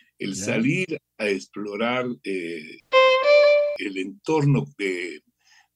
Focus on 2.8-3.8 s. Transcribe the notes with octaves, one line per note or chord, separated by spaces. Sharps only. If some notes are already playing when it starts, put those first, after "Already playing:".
C5
D5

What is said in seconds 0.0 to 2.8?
el salir a explorar eh,